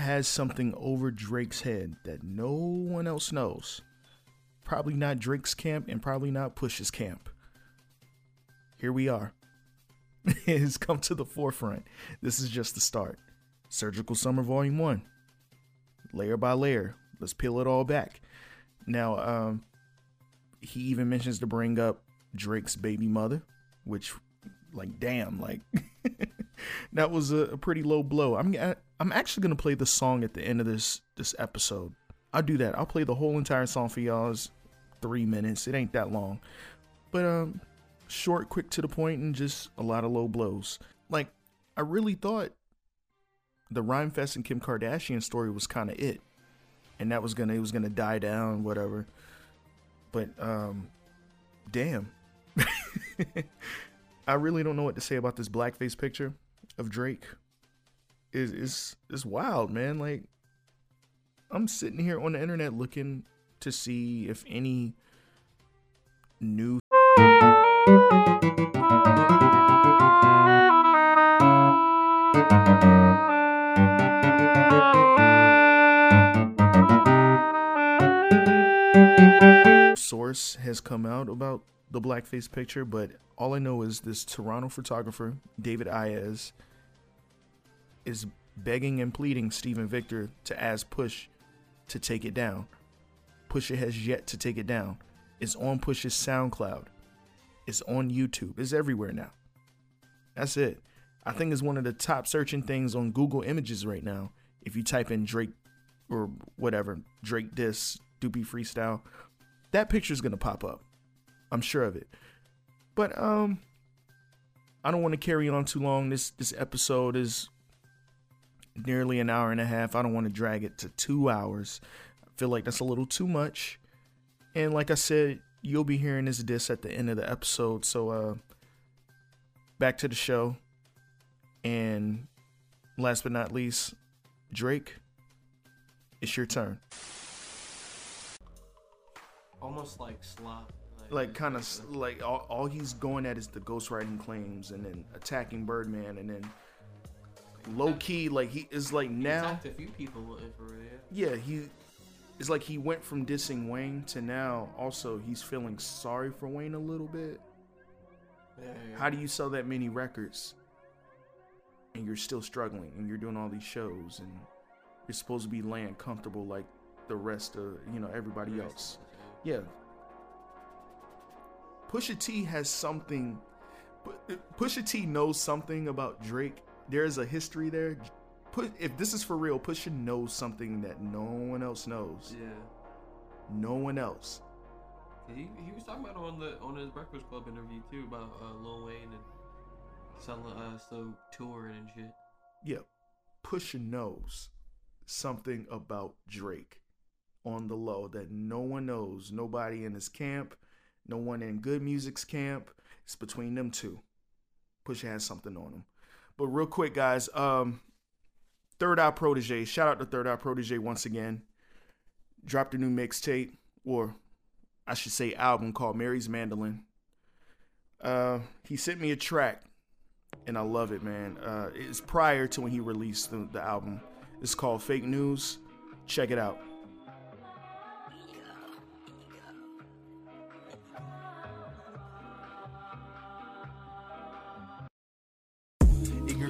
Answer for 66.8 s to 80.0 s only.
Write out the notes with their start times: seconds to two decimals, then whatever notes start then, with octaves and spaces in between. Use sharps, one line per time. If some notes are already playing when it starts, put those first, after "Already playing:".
66.93 C5
67.17 A2 A#4
67.41 A#2 A4
67.64 A#4
67.87 G3 B4
68.11 F#3 G#4
68.26 F3
68.42 E3
68.58 E3
68.74 C3
68.81 E4
68.90 A#2
69.05 A2 D#4
69.17 D#3
69.29 F3 E4
69.41 C3
69.53 B2
69.68 C3
69.84 D3
69.99 C3 F4
70.22 B2
70.46 F#4
70.70 E4
70.84 E4
70.94 D#4
71.16 D#4
71.40 C#3 E4
72.34 D3 D#4
72.50 G#2
72.66 G2
72.81 F#2
73.29 D4
73.76 G2
73.99 C3
74.23 C#3
74.39 D3
74.55 C#3
74.70 D3 C#4
74.94 D#3 C4
75.17 A2 D4
76.11 G#2
76.34 A2
76.58 G#2 D#4
76.73 F#2
76.82 E4
76.89 A#2
77.05 C3 D#4
77.52 D#4
77.76 D4
77.99 C#3 F#4
78.23 G4
78.31 G#3
78.46 G#3 G4
78.94 G3
79.17 F#3
79.40 G3 G4
79.64 A3 G4